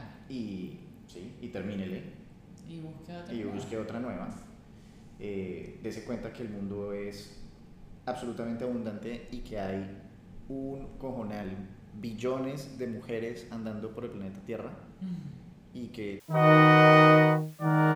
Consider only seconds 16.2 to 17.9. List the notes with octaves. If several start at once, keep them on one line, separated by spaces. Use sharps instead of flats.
D#3 D#4 F#4 B4 D#5 F#5
D#3 G#3 D#4 A#4 D5 F#5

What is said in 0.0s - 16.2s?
y, sí, y termínele Y busque otra y busque otra nueva. Eh, dese cuenta que el mundo es absolutamente abundante y que hay un cojonal, billones de mujeres andando por el planeta Tierra Mm. y que